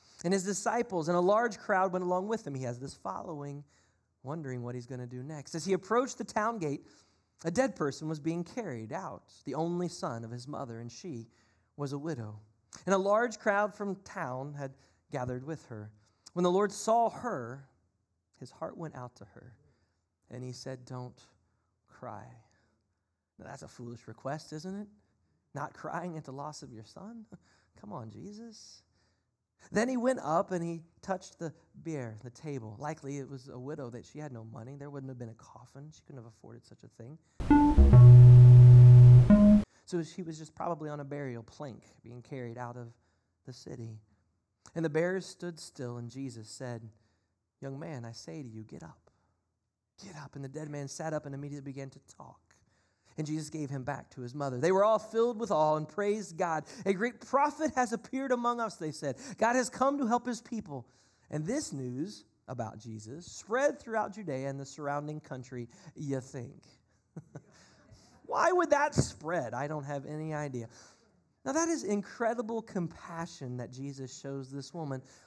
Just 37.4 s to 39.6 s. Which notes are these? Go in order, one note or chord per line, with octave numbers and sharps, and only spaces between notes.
D4
C#2
B2
G#3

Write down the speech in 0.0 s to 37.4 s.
and his disciples and a large crowd went along with him. He has this following, wondering what he's going to do next. As he approached the town gate, a dead person was being carried out, the only son of his mother, and she was a widow. And a large crowd from town had gathered with her. When the Lord saw her, his heart went out to her, and he said, Don't cry. Now, that's a foolish request, isn't it? Not crying at the loss of your son? Come on, Jesus. Then he went up and he touched the bier, the table. Likely it was a widow that she had no money. There wouldn't have been a coffin. She couldn't have afforded such a thing.